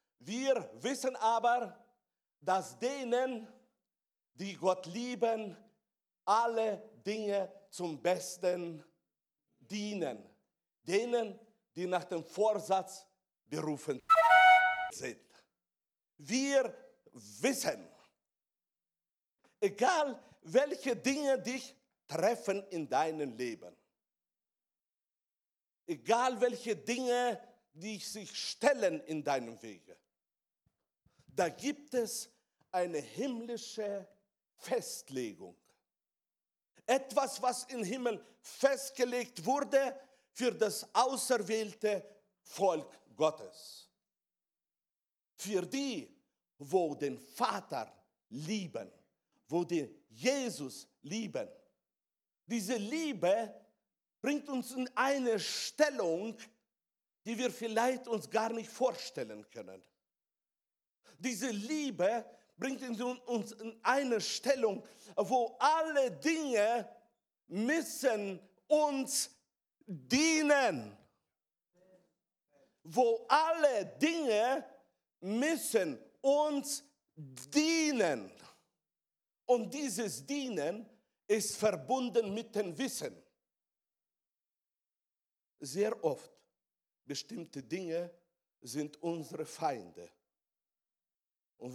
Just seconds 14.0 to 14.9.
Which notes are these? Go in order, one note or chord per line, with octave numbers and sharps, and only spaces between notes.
E6
E5
A#5
F#5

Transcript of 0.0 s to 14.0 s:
wir wissen aber, dass denen, die Gott lieben, alle Dinge zum Besten dienen denen, die nach dem Vorsatz berufen